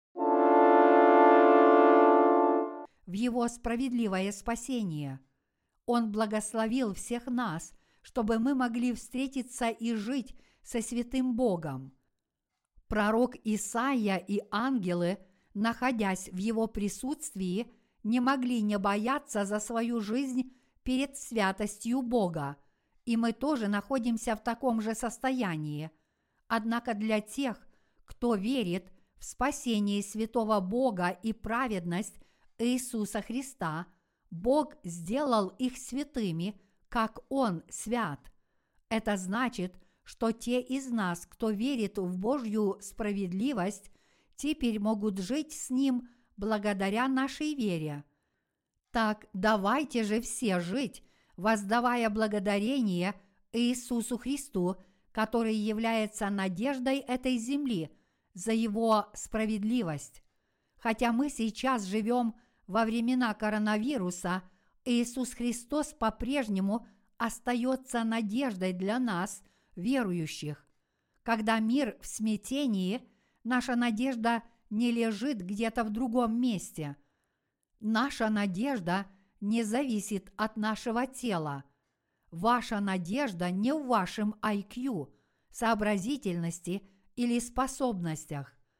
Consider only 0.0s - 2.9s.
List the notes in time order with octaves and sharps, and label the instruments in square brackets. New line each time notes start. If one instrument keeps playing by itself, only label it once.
[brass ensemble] C#4 D4 E4 F4 A4 A5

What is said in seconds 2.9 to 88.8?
в Его справедливое спасение. Он благословил всех нас, чтобы мы могли встретиться и жить со святым Богом. Пророк Исаия и ангелы, находясь в его присутствии, не могли не бояться за свою жизнь перед святостью Бога, и мы тоже находимся в таком же состоянии. Однако для тех, кто верит в спасение святого Бога и праведность Иисуса Христа, Бог сделал их святыми, как Он свят. Это значит, что те из нас, кто верит в Божью справедливость, теперь могут жить с Ним благодаря нашей вере. Так давайте же все жить воздавая благодарение Иисусу Христу, который является надеждой этой земли за Его справедливость. Хотя мы сейчас живем во времена коронавируса, Иисус Христос по-прежнему остается надеждой для нас, верующих. Когда мир в смятении, наша надежда не лежит где-то в другом месте. Наша надежда не зависит от нашего тела. Ваша надежда не в вашем IQ, сообразительности или способностях.